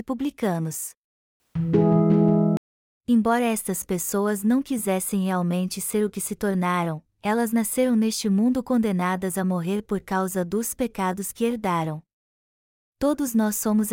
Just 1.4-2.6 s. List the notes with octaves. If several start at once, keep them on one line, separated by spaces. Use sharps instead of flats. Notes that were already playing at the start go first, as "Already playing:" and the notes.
E3
G#3 E4 G#4
E3
G#3 E4 G#4
E3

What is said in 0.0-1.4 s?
e publicanos.